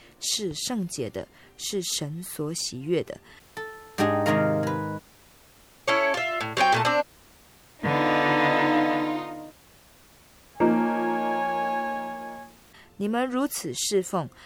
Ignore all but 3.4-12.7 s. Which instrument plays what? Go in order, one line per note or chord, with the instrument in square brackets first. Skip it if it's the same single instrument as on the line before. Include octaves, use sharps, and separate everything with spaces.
[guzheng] A4
G#2 D4 D#4 G4 G#4 D#5
C3 D#3 G#3 A#4 D#5 F5
G#3 B4
[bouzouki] C#4 E4 A4 C#5
F4 E5
A2
F#3 C4 D#4 G5
A#2 A3 A5
C4 D4
[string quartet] D3 B3 [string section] D#4 F4
[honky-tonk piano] F3 A#3 D#4 [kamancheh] C#5 G#5